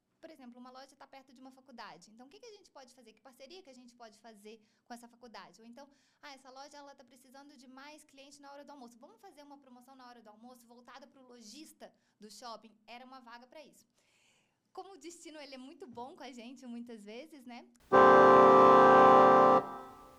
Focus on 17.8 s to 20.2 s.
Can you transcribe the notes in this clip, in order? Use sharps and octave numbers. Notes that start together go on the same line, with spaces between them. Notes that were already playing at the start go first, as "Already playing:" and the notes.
A#2 D3 G3 C4 G4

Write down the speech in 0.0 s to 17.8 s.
por exemplo, uma loja está perto de uma faculdade. Então, o que, que a gente pode fazer? Que parceria que a gente pode fazer com essa faculdade? Ou então, ah, essa loja ela está precisando de mais clientes na hora do almoço. Vamos fazer uma promoção na hora do almoço voltada para o lojista do shopping? Era uma vaga para isso como o destino ele é muito bom com a gente muitas vezes, né?